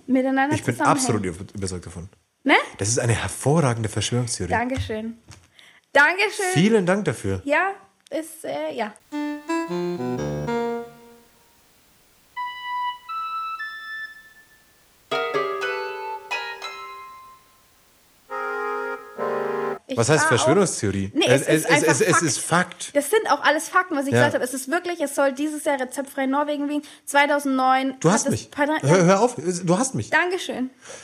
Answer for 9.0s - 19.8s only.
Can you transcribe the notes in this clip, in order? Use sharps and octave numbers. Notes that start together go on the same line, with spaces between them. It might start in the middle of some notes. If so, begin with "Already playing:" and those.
D4
E4
F3
B2
D2
A#3
B5
E6
A6
G#4 A#4 E5 F#5 F6
G4 G#4 C#5
A4 B4
A#4 G#5 B5
C6 E6
C4 G#4 A#4
D3 G3 G#3 A#3 C4